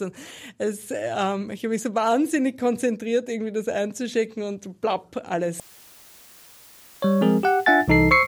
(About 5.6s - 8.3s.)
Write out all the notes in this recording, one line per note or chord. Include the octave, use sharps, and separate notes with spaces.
G3 C#5
F3 G#3 C4 G#4 A#4
G4 F#5
D4 F4 E5 F#5 G#5 A6
C2 E3 D#4 A4 C7
C5 C#6 E6 C7 C#7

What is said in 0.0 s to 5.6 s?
Und es, ähm, ich habe mich so wahnsinnig konzentriert, irgendwie das einzuschecken und plapp, alles.